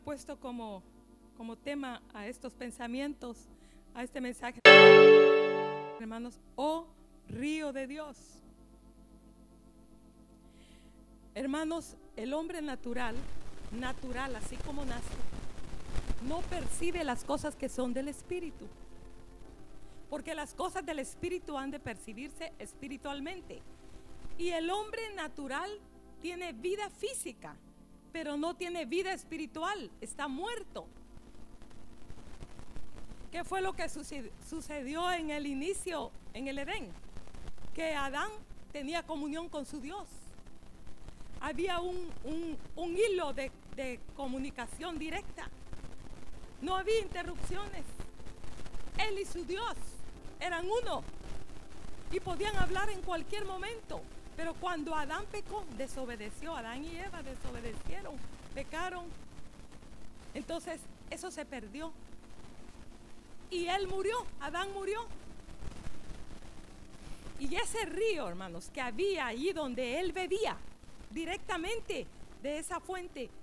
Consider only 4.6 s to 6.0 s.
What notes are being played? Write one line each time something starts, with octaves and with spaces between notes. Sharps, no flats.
D3 G3 A4 C#5 E6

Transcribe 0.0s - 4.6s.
puesto como, como tema a estos pensamientos, a este mensaje,